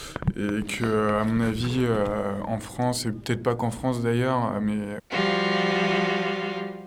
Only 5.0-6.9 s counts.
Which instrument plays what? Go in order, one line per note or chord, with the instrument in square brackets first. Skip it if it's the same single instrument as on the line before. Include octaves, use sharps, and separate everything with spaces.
[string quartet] F3 G3 F4 F#4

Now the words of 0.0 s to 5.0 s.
et que, à mon avis, euh, en France, et peut-être pas qu'en France d'ailleurs, mais